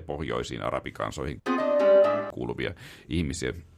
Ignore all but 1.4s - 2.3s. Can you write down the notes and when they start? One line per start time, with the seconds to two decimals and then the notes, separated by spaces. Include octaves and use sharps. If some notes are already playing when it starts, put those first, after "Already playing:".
1.46 B3 C4 F4 G#4 C5
1.58 D4 D#5
1.79 G3 G#3 C#4 G4
2.04 A2 G#3 D4 E5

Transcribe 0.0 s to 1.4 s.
pohjoisiin arabikansoihin